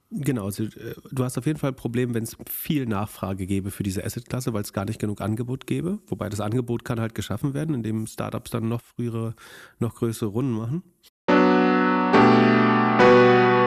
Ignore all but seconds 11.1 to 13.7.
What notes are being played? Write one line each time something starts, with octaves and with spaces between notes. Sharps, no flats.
F#3 B3 D4
B2 A3 D4 G4
B2 G3 B3 F#4 B4